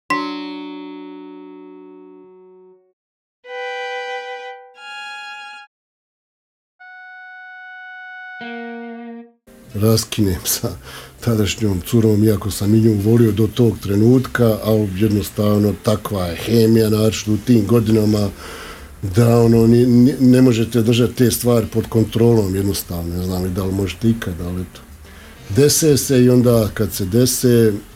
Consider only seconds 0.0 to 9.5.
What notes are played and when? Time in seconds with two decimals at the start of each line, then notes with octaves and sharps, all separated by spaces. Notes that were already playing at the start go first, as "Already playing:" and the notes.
0.10 F#3 D4 C6 B6
3.47 B4 G5
4.78 G#5 F6
6.81 F#5
8.41 A#3